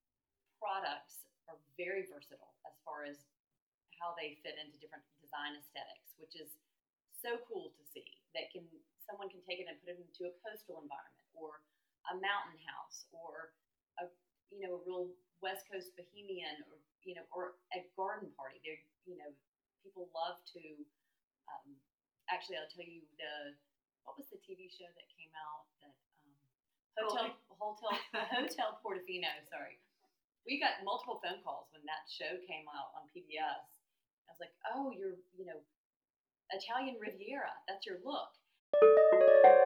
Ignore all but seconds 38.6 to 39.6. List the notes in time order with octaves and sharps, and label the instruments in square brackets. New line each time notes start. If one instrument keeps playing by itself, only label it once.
[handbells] D5
[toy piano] A4
[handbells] D#5
[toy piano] F#4
[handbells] C#5
D5
C#5
[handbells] C5 [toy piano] F#5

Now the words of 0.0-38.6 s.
products are very versatile as far as how they fit into different design aesthetics, which is so cool to see. That can someone can take it and put it into a coastal environment or a mountain house or a you know a real West Coast bohemian or you know, or a garden party. They're, you know, people love to. Um, actually, I'll tell you the what was the TV show that came out that Hotel Hotel Hotel Portofino. Sorry, we got multiple phone calls when that show came out on PBS. I was like, oh, you're you know Italian Riviera. That's your look.